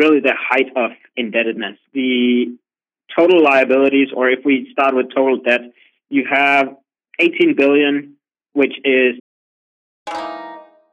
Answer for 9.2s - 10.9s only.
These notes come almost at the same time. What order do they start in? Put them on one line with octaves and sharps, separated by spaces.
G#3 E3 D#4 A#3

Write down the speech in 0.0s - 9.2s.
really the height of indebtedness, the total liabilities, or if we start with total debt, you have 18 billion, which is